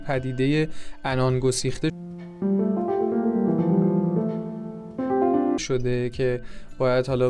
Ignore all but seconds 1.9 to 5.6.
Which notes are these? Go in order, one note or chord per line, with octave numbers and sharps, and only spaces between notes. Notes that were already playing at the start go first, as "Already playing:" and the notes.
Already playing: F3
G3
A3
F4
G4
A3
A#3
A3
G3
E3
F3
G3
F3
A3
C4
G4
F4
D4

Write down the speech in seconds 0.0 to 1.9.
پدیده انان گسیخته